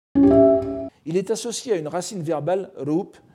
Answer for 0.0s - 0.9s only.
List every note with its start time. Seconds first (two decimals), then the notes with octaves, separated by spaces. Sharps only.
0.15 C#4
0.23 G4
0.31 E5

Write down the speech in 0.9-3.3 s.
il est associé à une racine verbale rup